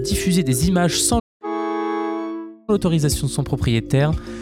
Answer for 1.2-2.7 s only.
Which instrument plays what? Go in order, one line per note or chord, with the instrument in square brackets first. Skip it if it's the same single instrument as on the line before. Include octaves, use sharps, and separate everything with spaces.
[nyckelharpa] A3 C#6 [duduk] E4 [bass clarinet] G#4